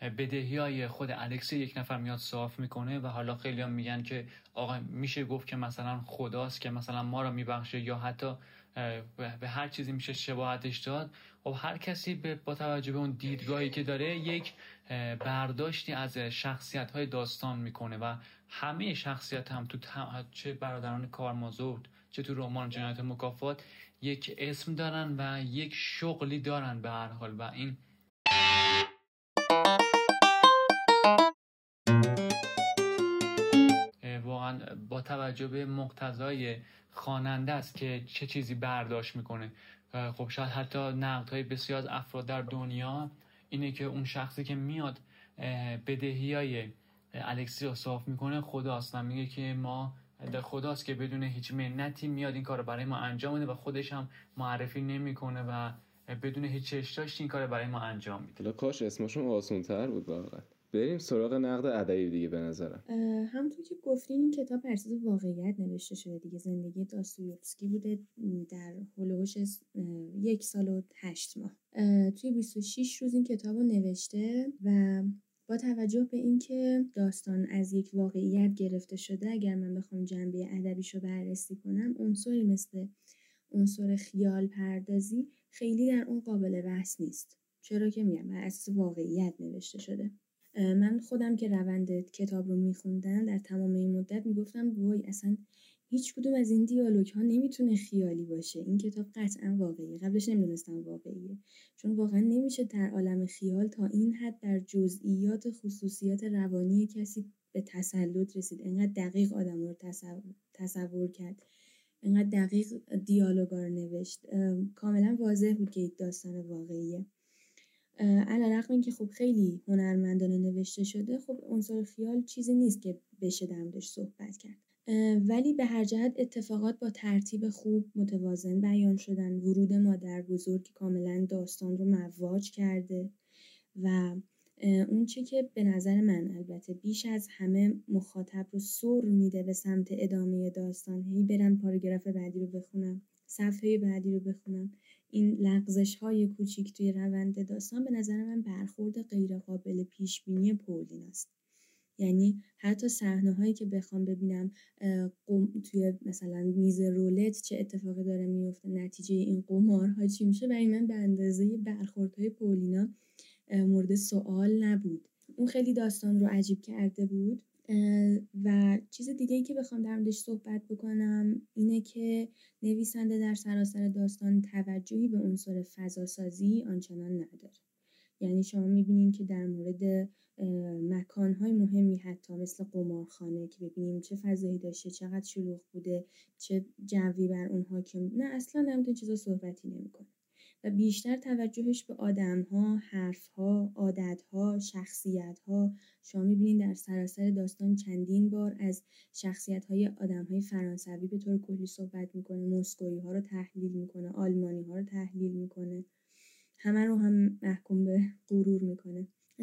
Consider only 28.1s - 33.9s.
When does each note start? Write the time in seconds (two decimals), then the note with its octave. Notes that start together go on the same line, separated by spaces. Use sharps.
28.27 G4 A5
29.37 D5
29.50 E3
29.65 G3
29.79 A#4
29.94 A#4
30.09 G5
30.22 G4
30.43 C5
30.70 G5
30.88 A#4
31.04 G#3
31.18 E4
31.87 A#2
32.03 B2
32.17 G3
32.30 G#5
32.43 C5
32.57 F#5
32.77 G4
32.98 F4
33.21 F4
33.37 A4
33.53 C#4
33.69 G5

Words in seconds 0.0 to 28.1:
بدهی های خود الکسی یک نفر میاد صاف می‌کنه و حالا خیلی هم میگن که آقا میشه گفت که مثلا خداست که مثلا مثلا ما رو میبخشه یا حتی به هر چیزی میشه شباهتش داد. خب هر کسی با توجه به اون دیدگاهی که داره یک برداشتی از شخصیت های داستان می‌کنه و همه شخصیت هم تو چه برادران کارمازود چه تو رمان جنایت مکافات یک اسم دارن و یک شغلی دارن به هر حال و این